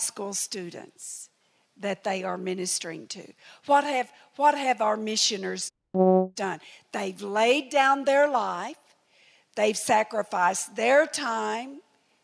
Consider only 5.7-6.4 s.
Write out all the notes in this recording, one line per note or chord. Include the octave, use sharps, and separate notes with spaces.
F#3